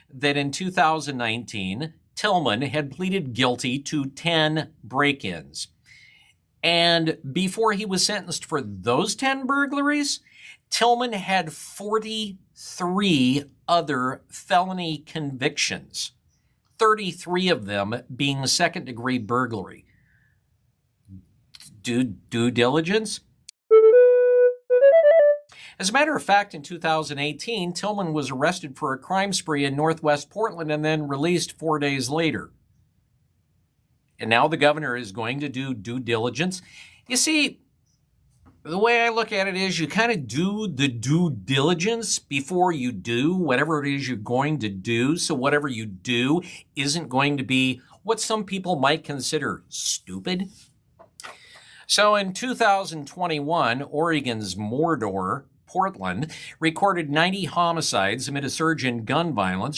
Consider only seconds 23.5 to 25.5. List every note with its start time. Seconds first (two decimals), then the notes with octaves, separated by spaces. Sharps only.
23.71 A4
23.82 A4
23.93 B4
24.70 B4
24.81 C#5
24.92 E5
25.03 D5
25.11 E5
25.19 D5